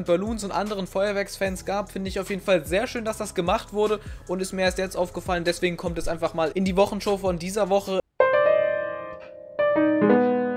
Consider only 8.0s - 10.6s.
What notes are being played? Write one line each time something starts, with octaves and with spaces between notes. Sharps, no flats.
C5
D5
D#5
D5
D#4
G#3
B3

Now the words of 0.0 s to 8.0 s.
Balloons und anderen Feuerwerksfans gab. Finde ich auf jeden Fall sehr schön, dass das gemacht wurde und ist mir erst jetzt aufgefallen, deswegen kommt es einfach mal in die Wochenshow von dieser Woche.